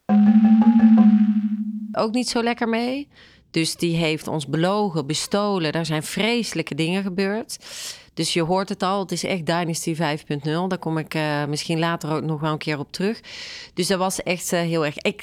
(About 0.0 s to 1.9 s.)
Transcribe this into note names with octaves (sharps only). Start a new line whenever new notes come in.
G#3
A3
A3
A#3
A3
G#3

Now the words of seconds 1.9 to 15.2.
ook niet zo lekker mee. Dus die heeft ons belogen, bestolen. Daar zijn vreselijke dingen gebeurd. Dus je hoort het al, het is echt Dynasty 5.0. Daar kom ik misschien later ook nog wel een keer op terug. Dus dat was echt heel erg. Ik,